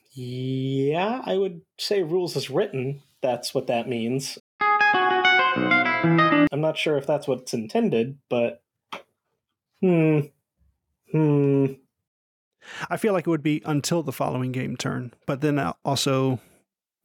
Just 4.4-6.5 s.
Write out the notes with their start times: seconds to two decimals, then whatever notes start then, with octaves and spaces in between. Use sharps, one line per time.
4.61 G#4
4.81 G#5
4.94 F#4
5.11 F#4
5.25 F#5
5.39 C5
5.56 B1
5.71 F5
5.85 E4
6.04 E3
6.18 D#5
6.32 D4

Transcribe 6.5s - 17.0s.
I'm not sure if that's what's intended, but hmm, hmm. I feel like it would be until the following game turn. But then also,